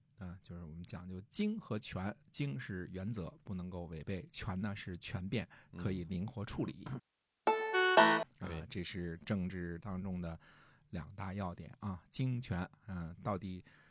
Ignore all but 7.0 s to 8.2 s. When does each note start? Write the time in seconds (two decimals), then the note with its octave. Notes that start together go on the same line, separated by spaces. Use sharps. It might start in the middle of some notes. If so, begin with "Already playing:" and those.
7.47 A4
7.74 F#4
7.97 E3 A3 B4 A#5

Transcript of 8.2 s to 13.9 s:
啊，这是政治当中的两大要点啊，精权，嗯，到底。